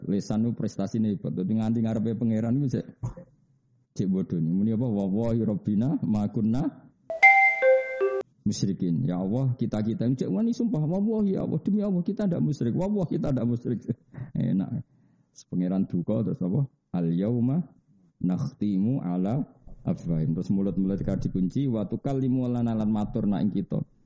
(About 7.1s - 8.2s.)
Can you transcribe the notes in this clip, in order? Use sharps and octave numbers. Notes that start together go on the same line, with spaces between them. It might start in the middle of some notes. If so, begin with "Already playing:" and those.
Already playing: E5
G5 C7
C5
G4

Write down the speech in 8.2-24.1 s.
musyrikin. Ya Allah, kita kita cek wani sumpah. Wawahi ya Allah demi Allah kita tidak musyrik. Wawah kita tidak musyrik. Enak. Pengiran duka terus apa? Al yauma nakhtimu ala afwahim. Terus mulut-mulut kita dikunci. Waktu kali lan alan matur nak kita.